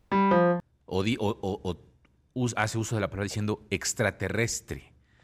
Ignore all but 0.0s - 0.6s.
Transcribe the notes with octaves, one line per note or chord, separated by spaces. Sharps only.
G3
F3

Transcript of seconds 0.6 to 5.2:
o, di- o- o- o us- hace uso de la palabra diciendo extraterrestre.